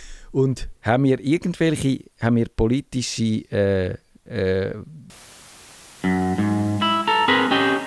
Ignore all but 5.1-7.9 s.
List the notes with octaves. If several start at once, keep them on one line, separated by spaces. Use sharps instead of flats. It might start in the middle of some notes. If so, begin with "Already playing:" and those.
F#2
G#2
E4
A4 A#5
C4 G#4 A#4 B4
C#4 G4 D#5 G5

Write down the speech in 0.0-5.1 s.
Und haben wir irgendwelche, haben wir politische äh, äh,